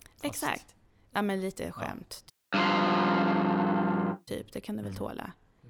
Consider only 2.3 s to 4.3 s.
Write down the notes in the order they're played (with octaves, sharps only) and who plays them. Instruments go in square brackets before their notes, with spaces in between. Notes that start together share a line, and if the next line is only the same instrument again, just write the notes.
[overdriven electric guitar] G2 F3